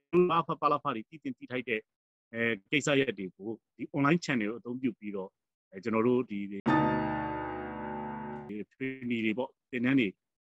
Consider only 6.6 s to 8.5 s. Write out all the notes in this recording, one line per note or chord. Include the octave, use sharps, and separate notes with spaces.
D2 B2 D#4 A5 D#6 A6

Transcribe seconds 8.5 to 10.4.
training တွေပေါ့သင်တန်းတွေ